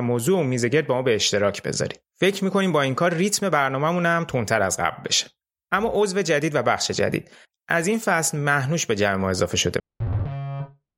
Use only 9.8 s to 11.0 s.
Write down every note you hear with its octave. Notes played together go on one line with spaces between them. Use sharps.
A#2
F2
G#2
F#2
C#3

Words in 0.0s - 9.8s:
موضوع اون میزه گرد با ما به اشتراک بذارید. فکر می‌کنیم با این کار ریتم برنامه‌مون هم تندتر از قبل بشه. اما عضو جدید و بخش جدید. از این فصل مهنوش به جمع ما اضافه شده.